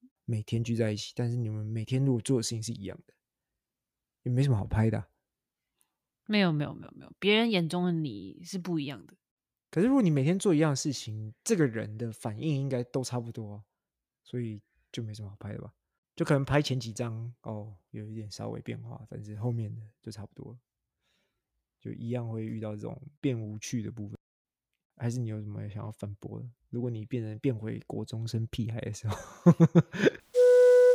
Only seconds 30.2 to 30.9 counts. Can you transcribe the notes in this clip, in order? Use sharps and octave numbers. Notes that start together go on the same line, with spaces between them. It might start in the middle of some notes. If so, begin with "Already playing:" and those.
B4